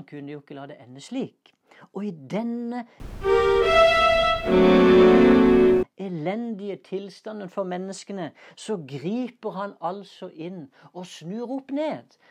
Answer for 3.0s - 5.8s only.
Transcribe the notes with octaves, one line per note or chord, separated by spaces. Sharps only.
G4 A#4
E5 F5
F#3 A3 A#3 C4 D4 F#4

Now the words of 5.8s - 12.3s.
elendige tilstanden for menneskene, så griper han altså inn og snur opp ned